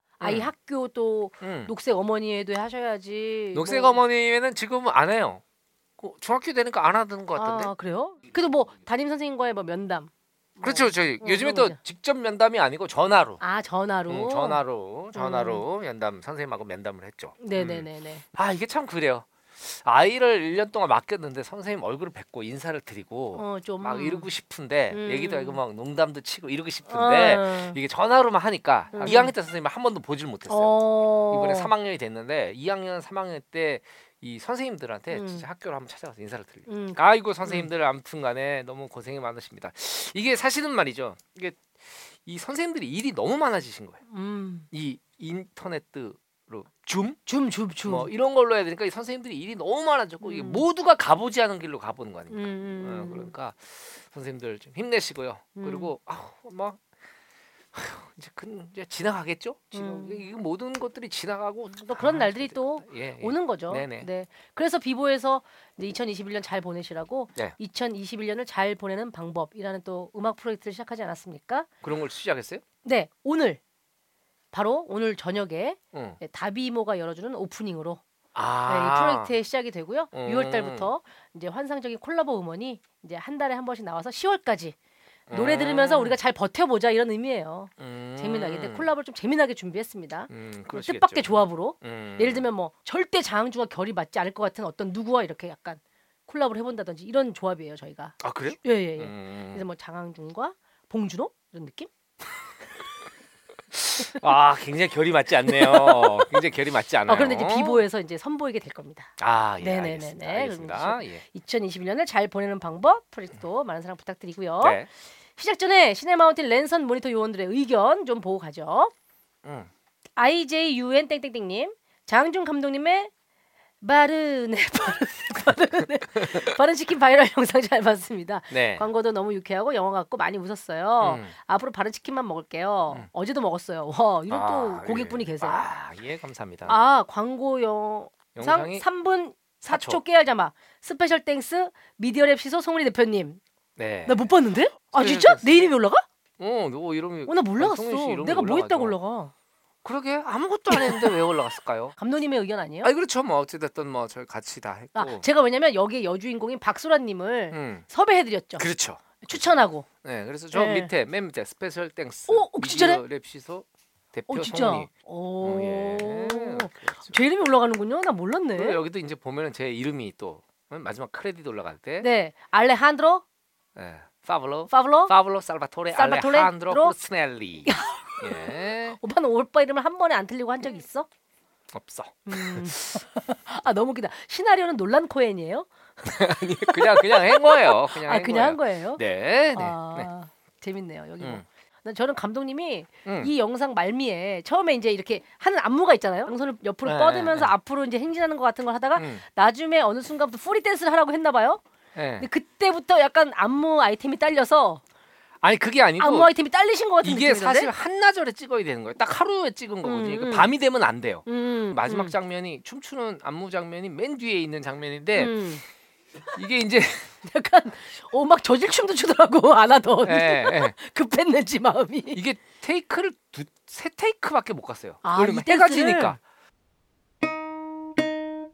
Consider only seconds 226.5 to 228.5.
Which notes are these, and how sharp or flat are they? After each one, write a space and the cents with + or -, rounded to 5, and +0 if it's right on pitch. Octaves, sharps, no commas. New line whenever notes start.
D#4 +15
D#4 +0